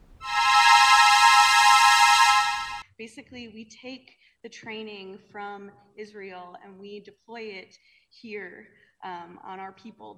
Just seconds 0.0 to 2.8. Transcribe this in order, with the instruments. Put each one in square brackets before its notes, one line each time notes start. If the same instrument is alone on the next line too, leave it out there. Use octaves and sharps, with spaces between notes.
[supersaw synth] G#5 A#5 C6 E6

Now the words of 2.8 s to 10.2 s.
Basically, we take the training from Israel and we deploy it here um, on our people.